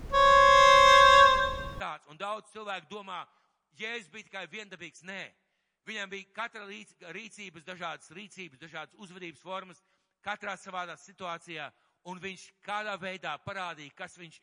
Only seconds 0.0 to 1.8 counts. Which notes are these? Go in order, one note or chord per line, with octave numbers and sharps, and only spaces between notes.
C5 C#5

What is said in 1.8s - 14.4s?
tāds? Un daudz cilvēku domā, Jēzus bija tikai viendabīgs. Nē, Viņam bija katra rīc, rīcības, dažādas rīcības, dažādas uzvedības formas, katrā savādā situācijā, un viņš kādā veidā parādīja, kas viņš